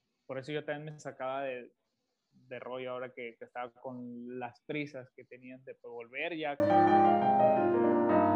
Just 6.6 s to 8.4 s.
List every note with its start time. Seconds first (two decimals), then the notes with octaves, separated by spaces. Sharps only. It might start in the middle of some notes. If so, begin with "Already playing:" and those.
Already playing: G#2 D5
6.70 F3 G5
6.87 G#3 G5
7.05 G#3 F5
7.22 C3 G5
7.39 C3 D#5
7.57 G#2 F4
7.74 A#3
7.84 D4
7.92 A#3
8.09 G2 D#4